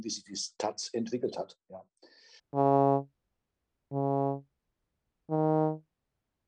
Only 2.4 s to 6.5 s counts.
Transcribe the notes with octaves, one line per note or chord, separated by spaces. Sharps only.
C#3
C#3
D#3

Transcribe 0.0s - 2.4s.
wie sich die Taz entwickelt hat. Ja.